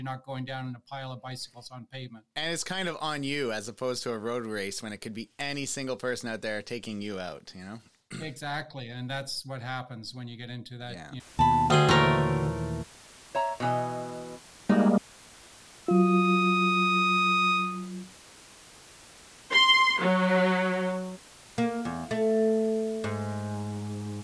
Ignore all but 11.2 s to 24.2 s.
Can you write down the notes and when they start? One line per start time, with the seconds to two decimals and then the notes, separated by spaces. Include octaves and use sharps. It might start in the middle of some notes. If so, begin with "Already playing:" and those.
11.39 D#2 B2 A5 B5
11.70 D2 G3 G#4 C6 D#6
11.89 D#2 A#2 E3 A3 A#4 C5 C#5
13.35 C#5 E5 A#5
13.60 B2 E3 D#5
14.69 G3 G#3 A#3 D#4 E4 F#4
15.88 F#3 F4 D#6
19.52 C6
20.01 F#3
21.58 A#3
21.85 E2
22.11 A3
23.04 G#2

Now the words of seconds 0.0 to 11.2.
You're not going down in a pile of bicycles on pavement. And it's kind of on you as opposed to a road race when it could be any single person out there taking you out, you know? Exactly, and that's what happens when you get into that. Yeah.